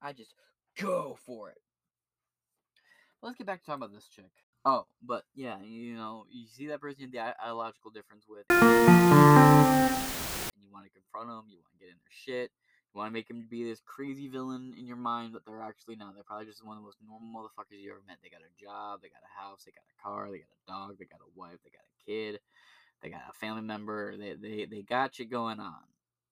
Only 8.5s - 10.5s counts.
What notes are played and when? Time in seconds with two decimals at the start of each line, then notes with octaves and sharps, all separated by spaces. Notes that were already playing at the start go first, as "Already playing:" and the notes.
Already playing: F4
8.62 A#3
8.87 F3
9.11 D3
9.36 C4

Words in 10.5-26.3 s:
and you want to confront them, you want to get in their shit, you want to make them be this crazy villain in your mind, but they're actually not. They're probably just one of the most normal motherfuckers you ever met. They got a job, they got a house, they got a car, they got a dog, they got a wife, they got a kid, they got a family member, they, they, they got you going on